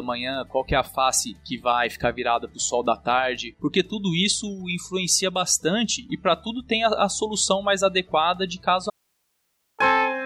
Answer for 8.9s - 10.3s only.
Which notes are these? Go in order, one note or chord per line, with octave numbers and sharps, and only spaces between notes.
C4 A4 C5 G#5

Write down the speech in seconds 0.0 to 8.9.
manhã, qual é a face que vai ficar virada para o sol da tarde, porque tudo isso influencia bastante e para tudo tem a, a, solução mais adequada de caso